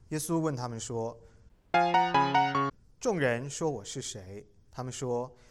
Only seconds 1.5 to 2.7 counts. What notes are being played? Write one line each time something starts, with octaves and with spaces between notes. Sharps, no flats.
F3 F5 G#5
F#5 A#5
C#3 G#5 B5
F#5 A#5
C#3 C#6